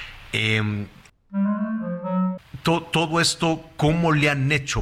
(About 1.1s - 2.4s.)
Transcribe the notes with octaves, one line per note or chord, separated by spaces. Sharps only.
G3
G#3
A3
F3
F#3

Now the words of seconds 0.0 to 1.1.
eh,